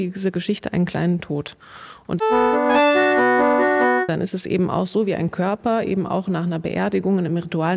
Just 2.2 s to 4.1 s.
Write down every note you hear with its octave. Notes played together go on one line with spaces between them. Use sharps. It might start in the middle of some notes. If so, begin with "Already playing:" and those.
Already playing: A4
B3
D4
G#5
D4 A5
F#4
B3
D4
F#4
B3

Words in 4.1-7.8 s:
dann ist es eben auch so, wie ein Körper eben auch nach einer Beerdigung in einem Ritual